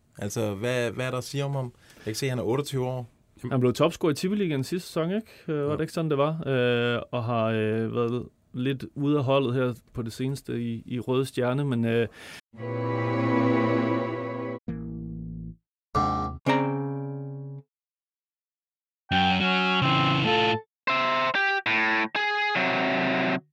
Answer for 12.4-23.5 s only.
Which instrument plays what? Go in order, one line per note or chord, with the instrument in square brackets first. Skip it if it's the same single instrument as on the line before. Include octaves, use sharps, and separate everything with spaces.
[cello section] A#2 C4 E4 G4 B4 C#5
[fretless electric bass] A1 E3 A#3
[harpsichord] A#1 G#2 [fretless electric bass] D#2 C3 [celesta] D6
[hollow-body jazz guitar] C#3 C4 D5 A#5
[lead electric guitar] F#2 [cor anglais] G5
[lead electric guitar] F#3 [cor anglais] C#4
[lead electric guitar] C#3 E3 [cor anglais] C4
[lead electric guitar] A2 F4 [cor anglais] A4
[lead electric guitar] C5 E5
G4
A2
G#4
C3 F#3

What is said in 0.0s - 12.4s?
Altså, hvad, hvad er der at sige om ham? Jeg kan se, at han er 28 år. Han blev topscorer i Tippeligaen sidste sæson, ikke? Øh, var det ikke sådan, det var? Øh, og har øh, været lidt ude af holdet her på det seneste i, i Røde Stjerne, men øh,